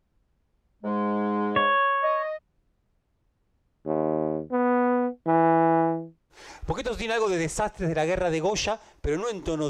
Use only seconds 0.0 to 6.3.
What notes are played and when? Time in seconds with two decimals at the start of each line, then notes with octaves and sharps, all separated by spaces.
0.83 G#2 G#3
1.56 C#5
2.03 D#5
3.86 D#2
4.52 B3
5.27 E3